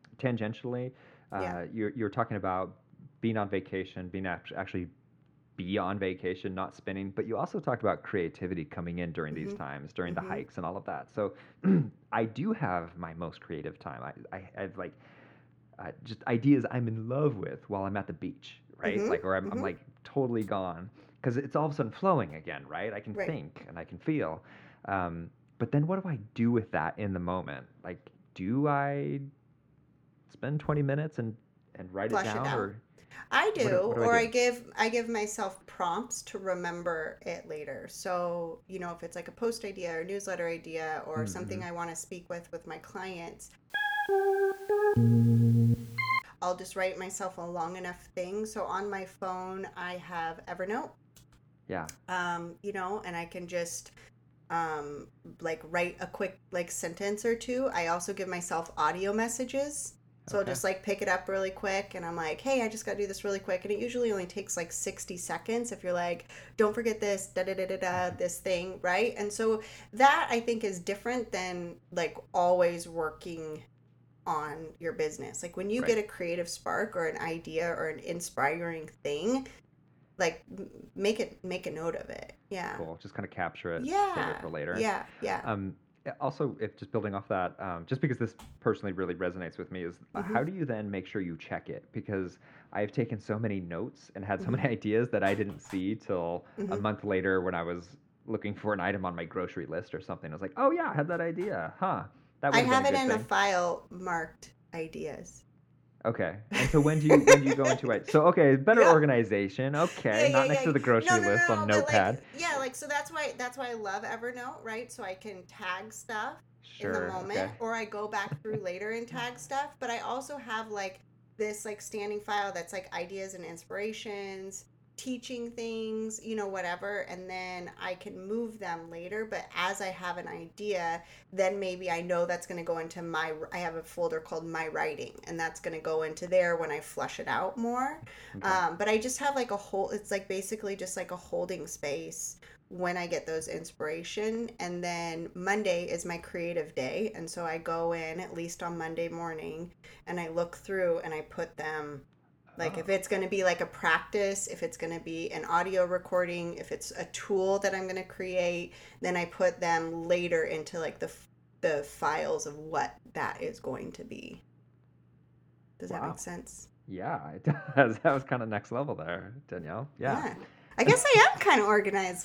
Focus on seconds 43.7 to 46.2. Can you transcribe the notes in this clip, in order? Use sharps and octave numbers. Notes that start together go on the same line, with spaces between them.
G#5
G4
G#4
A#2
C6